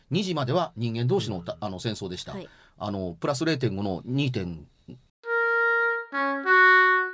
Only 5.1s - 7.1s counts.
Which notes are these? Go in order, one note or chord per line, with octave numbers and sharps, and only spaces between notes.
A#4
C#4
F#4